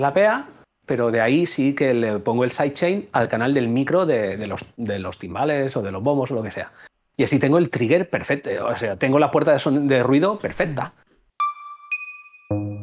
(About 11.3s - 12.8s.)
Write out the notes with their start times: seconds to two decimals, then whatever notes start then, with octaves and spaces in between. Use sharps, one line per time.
11.40 D6
11.92 D#7
12.51 G#2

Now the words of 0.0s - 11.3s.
la PEA, pero de ahí sí que le pongo el sidechain al canal del micro de, los, de los timbales o de los bombos o lo que sea. Y así tengo el trigger perfecto, o sea, tengo la puerta de, de ruido perfecta.